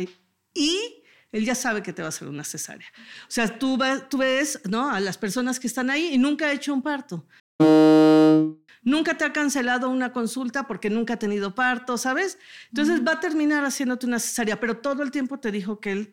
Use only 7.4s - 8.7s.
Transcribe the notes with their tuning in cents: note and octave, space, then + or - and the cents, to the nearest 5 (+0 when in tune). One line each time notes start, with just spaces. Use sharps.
D#3 +0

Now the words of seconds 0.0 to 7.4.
Y, y él ya sabe que te va a hacer una cesárea. O sea, tú, tú ves ¿no? a las personas que están ahí y nunca ha hecho un parto.